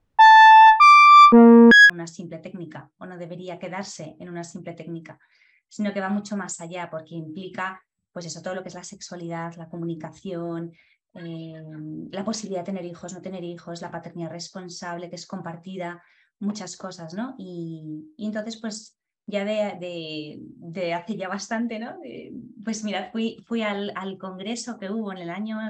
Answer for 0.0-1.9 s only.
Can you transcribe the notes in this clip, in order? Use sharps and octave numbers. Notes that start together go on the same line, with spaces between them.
A5
D6
A#3
G#6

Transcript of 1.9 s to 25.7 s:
una simple técnica o no debería quedarse en una simple técnica, sino que va mucho más allá porque implica pues eso, todo lo que es la sexualidad, la comunicación, eh, la posibilidad de tener hijos, no tener hijos, la paternidad responsable que es compartida, muchas cosas, ¿no? Y, y entonces, pues ya de, de, hace ya bastante, ¿no? pues mira, fui, fui al, al, congreso que hubo en el año,